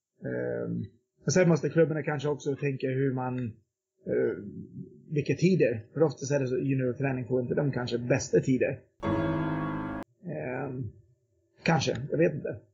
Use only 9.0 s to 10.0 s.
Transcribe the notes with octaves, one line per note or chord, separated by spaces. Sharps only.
G#1 G#2 E3 C#5